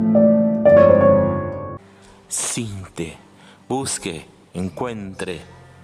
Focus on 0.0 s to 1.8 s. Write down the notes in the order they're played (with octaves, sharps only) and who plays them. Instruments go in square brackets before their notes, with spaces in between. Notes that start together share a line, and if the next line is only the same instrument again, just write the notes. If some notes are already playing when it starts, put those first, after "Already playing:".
Already playing: [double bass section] A1 A2 F3 A3
[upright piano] D5
[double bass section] G1 F2 D3 [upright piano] D5
[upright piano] C#5
C5
C#5